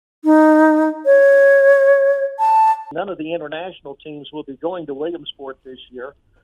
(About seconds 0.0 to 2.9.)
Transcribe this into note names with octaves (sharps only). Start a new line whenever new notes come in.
D#4
C#5
A5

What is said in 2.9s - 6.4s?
None of the international teams will be going to Williamsport this year.